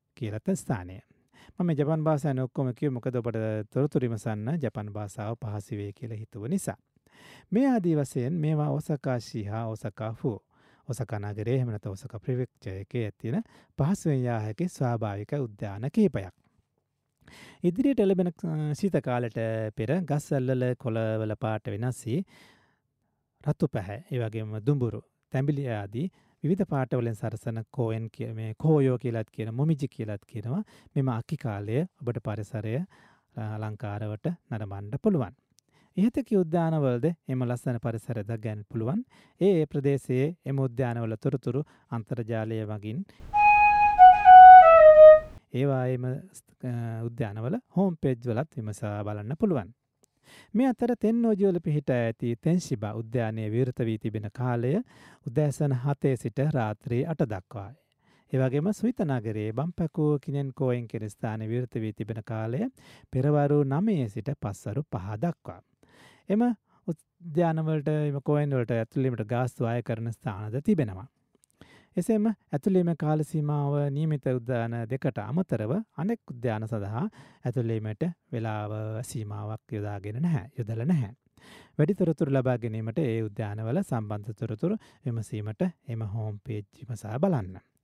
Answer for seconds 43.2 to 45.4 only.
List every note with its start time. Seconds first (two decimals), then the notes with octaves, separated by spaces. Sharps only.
43.34 G#5
43.98 F#5
44.12 G#5
44.25 F#5
44.61 E5
44.78 D#5
44.93 D#5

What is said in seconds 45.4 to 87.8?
ඒවායම උද්‍යානවල හෝම් පෙජ්වලත් විමසා බලන්න පුළුවන්. මේ අතර තෙන්නෝජිවල පිහිට ඇති තැන්ශිබා උද්‍යානය විවෘත වී තිබෙන කාලය උදෑසන හතේ සිට රාත්‍රී අට දක්වායි. ඒවගේම සුවිතනගරේ බම්පැකෝ කිනෙන් කෝයෙන් කෙන ස්ථාන විෘත වී තිබෙන කාලය පෙරවරු නමයේ සිට පස්සරු පහ දක්වා. එම උද්‍යානවලට එම කෝයන්වලට ඇතුළීමට ගාස්තු අය කරන ස්ථානද තිබෙනවා. එසේම ඇතුළේම කාලසීමාව නියමිත උද්‍යාන දෙකට අමතරව අනෙක් උද්‍යාන සඳහා ඇතුළීමට වෙලාව සීමාවක් යොදාගෙන නැහැ යොදල නැහැ. වැඩි තොරතුරු ලබා ගැනීමට ඒ උද්‍යානවල සම්බන්ධ තොරතුරු විමසීමට එම හෝම් පේජ්ජිමසා බලන්න.